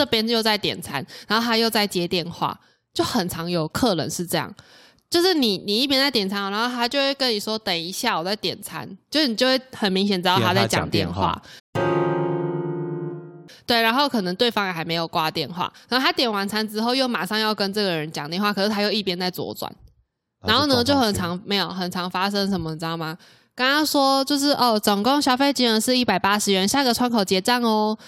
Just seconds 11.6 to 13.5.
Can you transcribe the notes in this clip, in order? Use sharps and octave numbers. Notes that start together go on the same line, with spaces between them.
D3 D#3 F3 C#4 F#4 G4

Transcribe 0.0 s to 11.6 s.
这边又在点餐，然后他又在接电话，就很常有客人是这样，就是你你一边在点餐，然后他就会跟你说等一下我在点餐，就是你就会很明显知道他在讲电话。